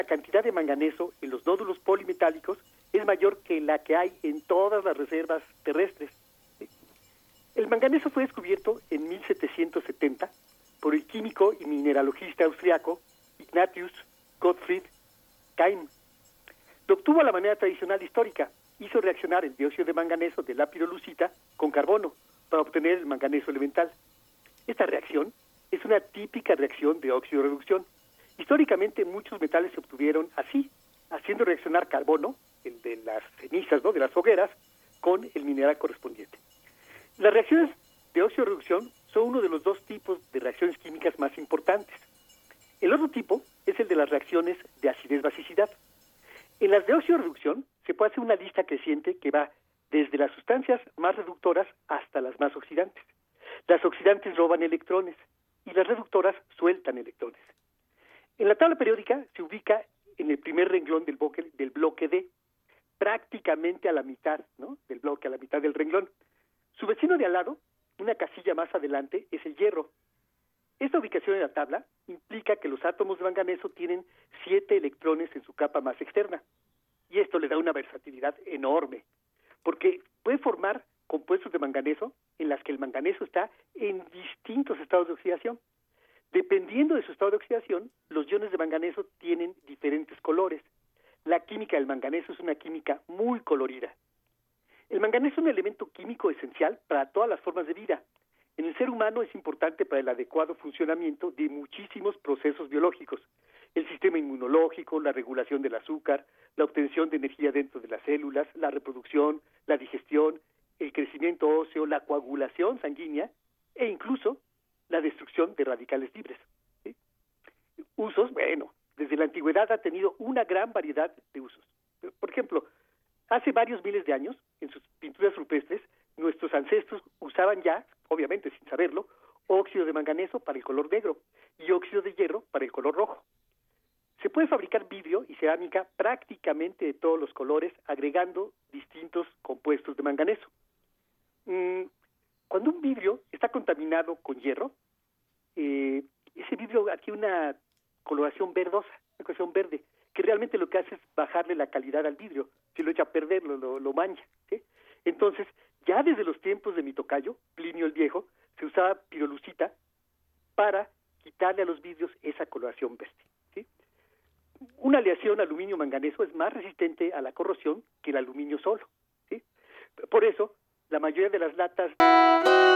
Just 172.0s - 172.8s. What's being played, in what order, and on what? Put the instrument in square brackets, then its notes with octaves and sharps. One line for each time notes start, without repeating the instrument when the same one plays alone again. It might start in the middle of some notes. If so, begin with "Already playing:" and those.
Already playing: [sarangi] E4 [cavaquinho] F#4 B4 F#5
[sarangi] F#4 [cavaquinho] C5 D#5 G5